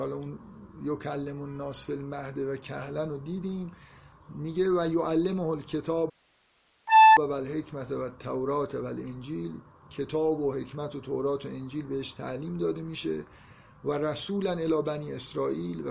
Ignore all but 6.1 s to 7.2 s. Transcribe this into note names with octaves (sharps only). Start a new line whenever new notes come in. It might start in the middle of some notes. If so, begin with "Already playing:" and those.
A5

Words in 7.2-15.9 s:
و الحکمت و تورات و الانجیل. کتاب و حکمت و تورات و انجیل بهش تعلیم داده میشه. و رسولا الی بنی اسرائیل و